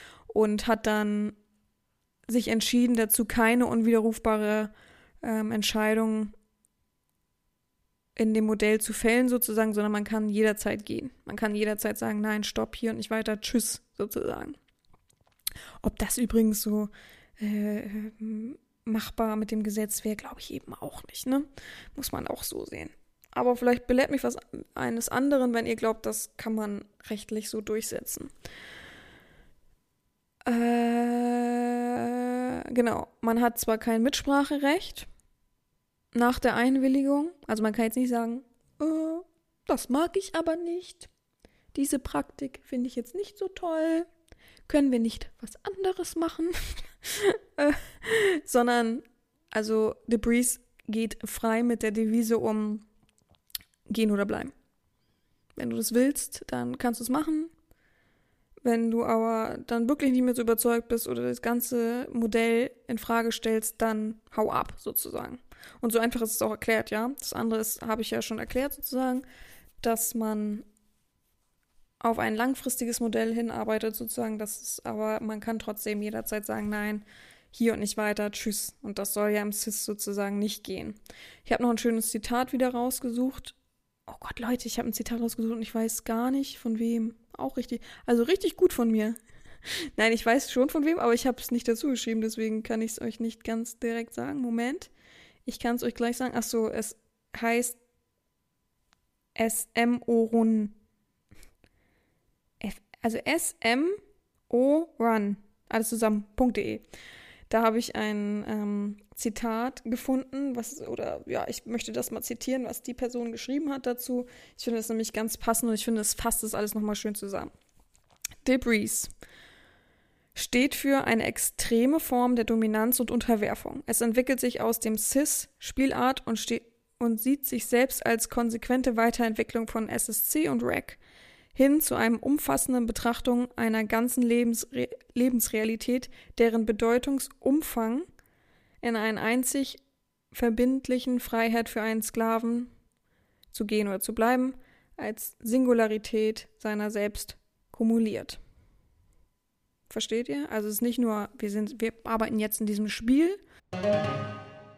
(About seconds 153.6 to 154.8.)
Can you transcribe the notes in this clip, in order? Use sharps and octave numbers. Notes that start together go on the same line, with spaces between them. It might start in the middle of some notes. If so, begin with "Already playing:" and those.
F#3
G#3
D#3
C#3